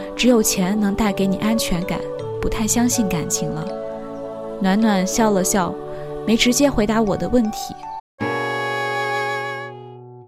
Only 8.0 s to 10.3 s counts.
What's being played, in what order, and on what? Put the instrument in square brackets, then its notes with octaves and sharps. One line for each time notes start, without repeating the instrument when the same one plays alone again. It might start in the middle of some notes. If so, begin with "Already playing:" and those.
[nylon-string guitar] B2 A#3 D4 [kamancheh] G#4 [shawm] C#5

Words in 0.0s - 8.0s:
只有钱能带给你安全感，不太相信感情了？”暖暖笑了笑，没直接回答我的问题。